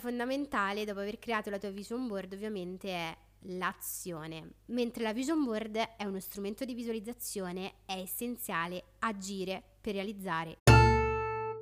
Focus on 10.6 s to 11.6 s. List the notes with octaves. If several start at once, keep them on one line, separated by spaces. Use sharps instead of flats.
C#2 A#2 A4 F6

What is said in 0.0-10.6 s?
fondamentale dopo aver creato la tua vision board ovviamente è l'azione. Mentre la vision board è uno strumento di visualizzazione, è essenziale agire per realizzare